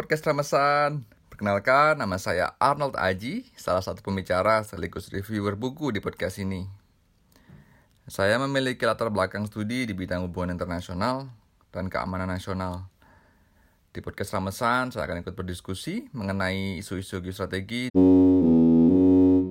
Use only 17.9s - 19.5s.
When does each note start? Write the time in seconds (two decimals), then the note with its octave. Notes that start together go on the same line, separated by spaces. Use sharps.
17.95 F#2
18.42 E2
18.89 F#2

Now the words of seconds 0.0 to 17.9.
podcast Ramesan. Perkenalkan, nama saya Arnold Aji, salah satu pembicara sekaligus reviewer buku di podcast ini. Saya memiliki latar belakang studi di bidang hubungan internasional dan keamanan nasional. Di podcast Ramesan, saya akan ikut berdiskusi mengenai isu-isu geostrategi